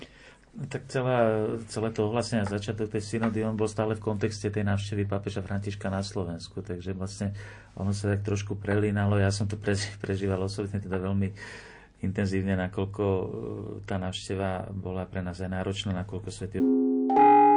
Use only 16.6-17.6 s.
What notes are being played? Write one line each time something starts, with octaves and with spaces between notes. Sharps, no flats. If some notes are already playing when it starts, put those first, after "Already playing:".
Already playing: C4 F4 G#4
G5
D4 G#4 G#5